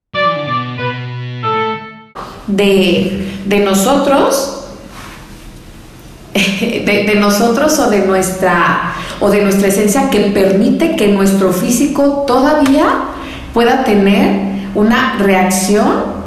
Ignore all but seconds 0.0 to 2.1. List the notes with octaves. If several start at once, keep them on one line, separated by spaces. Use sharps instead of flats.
F#3 D5
E3
D3
B2 D5
B2 B4
A2 A4
A3